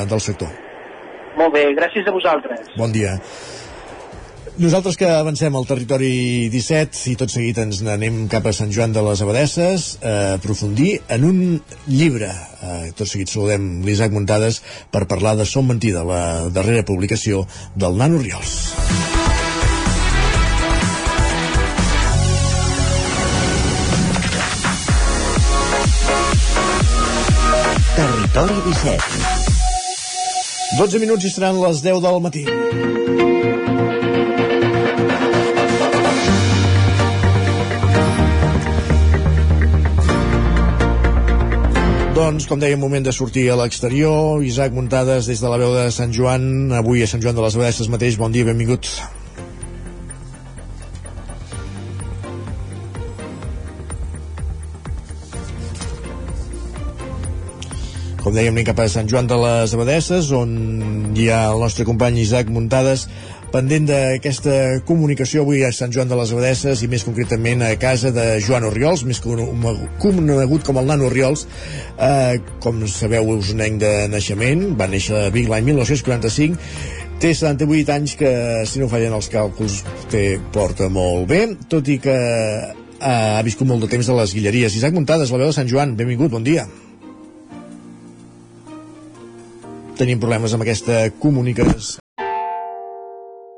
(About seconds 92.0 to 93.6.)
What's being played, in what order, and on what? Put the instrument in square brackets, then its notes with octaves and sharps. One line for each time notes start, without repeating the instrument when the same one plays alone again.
[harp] G4 A#4 F5 G5 A5 B5